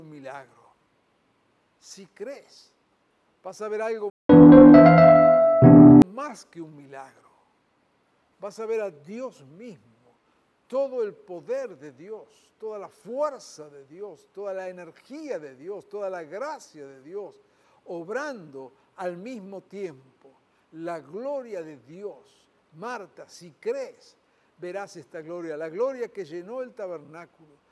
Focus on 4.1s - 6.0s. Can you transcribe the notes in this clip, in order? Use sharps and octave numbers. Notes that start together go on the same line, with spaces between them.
E3 B3 D4 B4
C5
E5
F5
E5
C3 E3 B3 D4